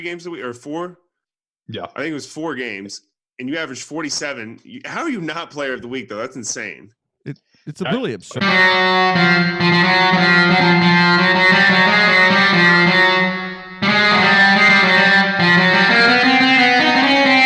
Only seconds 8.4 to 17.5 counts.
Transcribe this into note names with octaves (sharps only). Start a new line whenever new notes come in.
G3
F#3
F3
F3
F3
F#3
F#3
F3
F#3
F3
F3
F#3
F#3
G3
F#3
G#3
F#3
G3
F3
F#3
G3
G#3
F#3
G3
G#3
G3
F#3
G3
F3
F#3
G3
A#3
B3
C4
C4
B3
D#4
C4
C#4
C4